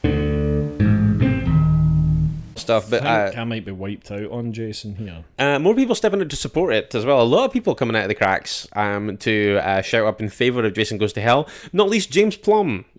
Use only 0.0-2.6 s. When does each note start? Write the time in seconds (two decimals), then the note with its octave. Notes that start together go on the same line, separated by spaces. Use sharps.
0.04 D2 D3
0.80 A1 G#2
1.20 A1 C3 G3 C4
1.45 D1 D#3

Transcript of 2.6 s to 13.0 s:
stuff, but I uh, think I might be wiped out on Jason here. Uh, more people stepping up to support it as well. A lot of people coming out of the cracks um, to uh, shout up in favour of Jason Goes to Hell. Not least James Plum.